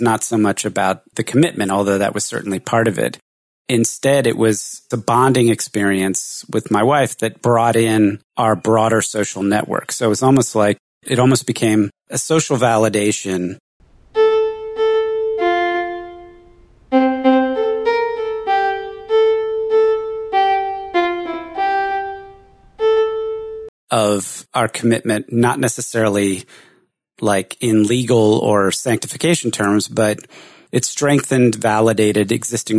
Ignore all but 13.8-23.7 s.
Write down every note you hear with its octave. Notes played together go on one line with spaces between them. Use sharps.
A4
A4
F4
C4
C4
A4
A#4
A4
G4
A4
A4
G4
F4
E4
G4
A4